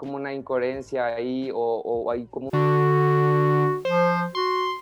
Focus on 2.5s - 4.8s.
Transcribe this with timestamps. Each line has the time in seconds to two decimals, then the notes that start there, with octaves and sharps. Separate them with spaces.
2.53 D3 F#4
3.85 F3 C5
4.35 F#4 C6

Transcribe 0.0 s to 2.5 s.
como una incoherencia ahí o, hay como